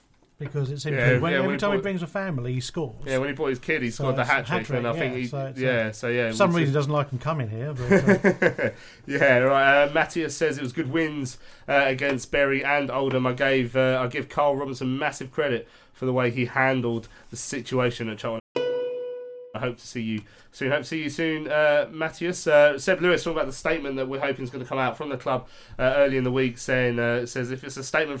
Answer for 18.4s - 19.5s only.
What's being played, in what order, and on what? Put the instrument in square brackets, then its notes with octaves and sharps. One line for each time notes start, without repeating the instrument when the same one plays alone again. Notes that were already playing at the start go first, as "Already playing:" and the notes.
[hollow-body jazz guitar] B4